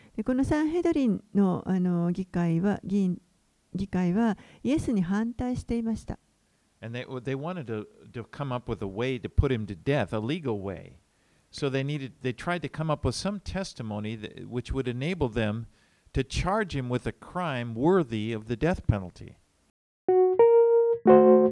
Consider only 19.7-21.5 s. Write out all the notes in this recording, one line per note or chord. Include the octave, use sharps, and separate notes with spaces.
F#4
A#4
A3 F#4 C5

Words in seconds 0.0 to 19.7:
でこのサンヘドリンのあの議会は議員議会はイエスに反対していました。And they, they wanted to, to come up with a way to put him to death, a legal way. So they needed they tried to come up with some testimony that, which would enable them to charge him with a crime worthy of the death penalty.